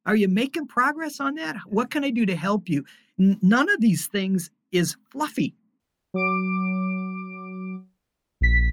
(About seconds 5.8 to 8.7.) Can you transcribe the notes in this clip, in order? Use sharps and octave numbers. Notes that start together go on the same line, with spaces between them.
F#3 D6 D7
A#1 B6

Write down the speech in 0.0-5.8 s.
Are you making progress on that? Yeah. What can I do to help you? N- none of these things is fluffy.